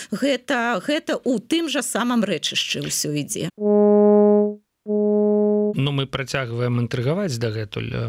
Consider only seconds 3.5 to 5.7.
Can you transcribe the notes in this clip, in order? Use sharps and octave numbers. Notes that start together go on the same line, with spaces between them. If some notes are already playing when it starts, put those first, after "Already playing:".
G#3
G#3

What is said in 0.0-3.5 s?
Гэта гэта у тым жа самым рэчышчы ўсё ідзе.